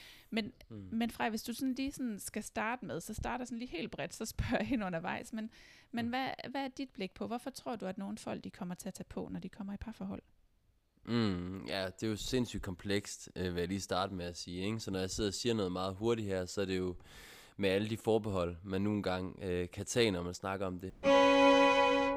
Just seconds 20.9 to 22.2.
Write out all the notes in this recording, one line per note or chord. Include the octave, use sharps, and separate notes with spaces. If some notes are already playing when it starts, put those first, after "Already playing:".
C#4 B4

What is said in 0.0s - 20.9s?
Men, mm. men Frej, hvis du sådan lige sådan skal starte med, så starter sådan lige helt bredt, så spørger jeg hende undervejs, men, men mm. hvad, hvad er dit blik på? Hvorfor tror du, at nogle folk de kommer til at tage på, når de kommer i parforhold? Mm, ja, det er jo sindssygt komplekst, øh, vil jeg lige starte med at sige. Ikke? Så når jeg sidder og siger noget meget hurtigt her, så er det jo med alle de forbehold, man nogle gange øh, kan tage, når man snakker om det